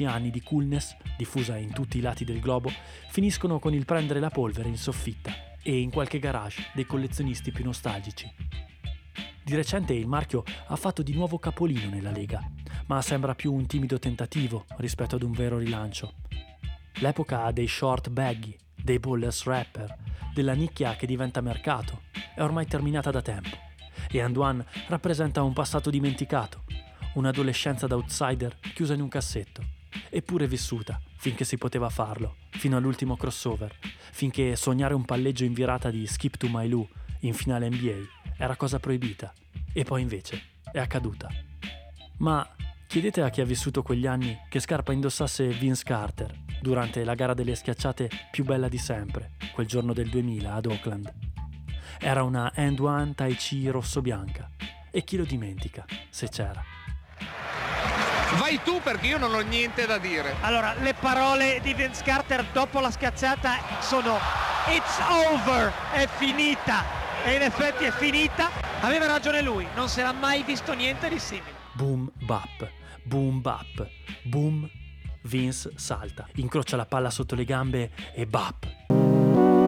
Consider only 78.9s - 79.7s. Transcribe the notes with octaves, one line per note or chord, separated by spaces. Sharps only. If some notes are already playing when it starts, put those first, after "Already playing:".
Already playing: C3 D#3 G3
F#3 B3 D4 F#4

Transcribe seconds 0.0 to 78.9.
anni di coolness, diffusa in tutti i lati del globo, finiscono con il prendere la polvere in soffitta e in qualche garage dei collezionisti più nostalgici. Di recente il marchio ha fatto di nuovo capolino nella Lega, ma sembra più un timido tentativo rispetto ad un vero rilancio. L'epoca dei short baggy, dei ballers rapper, della nicchia che diventa mercato, è ormai terminata da tempo e Anduan rappresenta un passato dimenticato, un'adolescenza da outsider chiusa in un cassetto, eppure vissuta finché si poteva farlo, fino all'ultimo crossover, finché sognare un palleggio in virata di Skip to My Lou in finale NBA era cosa proibita, e poi invece è accaduta. Ma chiedete a chi ha vissuto quegli anni che scarpa indossasse Vince Carter durante la gara delle schiacciate più bella di sempre, quel giorno del 2000 ad Oakland. Era una End One Tai Chi rosso-bianca, e chi lo dimentica, se c'era. Vai tu perché io non ho niente da dire. Allora, le parole di Vince Carter dopo la schiacciata sono It's over, è finita. E in effetti è finita. Aveva ragione lui, non si era mai visto niente di simile. Boom bap, boom bap, boom. Vince salta, incrocia la palla sotto le gambe e bap.